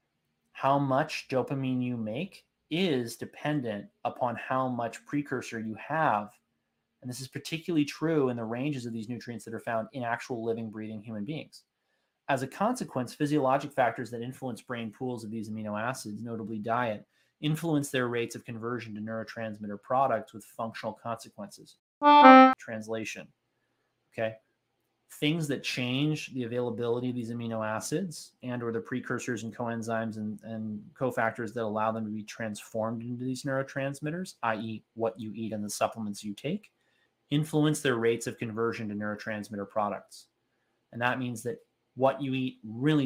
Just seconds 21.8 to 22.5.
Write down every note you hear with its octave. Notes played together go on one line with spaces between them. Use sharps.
D4
C4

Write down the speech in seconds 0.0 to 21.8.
How much dopamine you make is dependent upon how much precursor you have. And this is particularly true in the ranges of these nutrients that are found in actual living, breathing human beings. As a consequence, physiologic factors that influence brain pools of these amino acids, notably diet, influence their rates of conversion to neurotransmitter products with functional consequences.